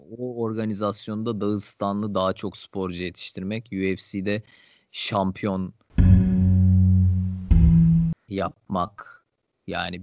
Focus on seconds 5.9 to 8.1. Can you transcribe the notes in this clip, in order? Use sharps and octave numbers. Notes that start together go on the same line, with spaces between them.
F#2
E3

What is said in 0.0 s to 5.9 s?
O organizasyonda Dağıstanlı daha çok sporcu yetiştirmek, UFC'de şampiyon